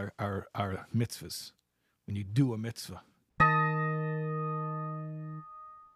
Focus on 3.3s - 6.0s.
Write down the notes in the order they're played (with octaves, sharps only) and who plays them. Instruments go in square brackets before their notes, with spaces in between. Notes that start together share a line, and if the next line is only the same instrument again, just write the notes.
[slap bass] D#3 [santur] D#5 A5